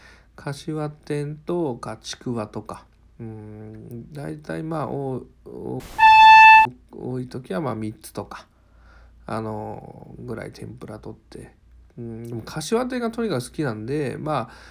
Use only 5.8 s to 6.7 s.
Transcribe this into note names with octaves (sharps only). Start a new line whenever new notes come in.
A5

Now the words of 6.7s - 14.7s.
い時はまあ3つとか あのぐらい天ぷら取ってうん、でも柏天がとにかく好きなんでま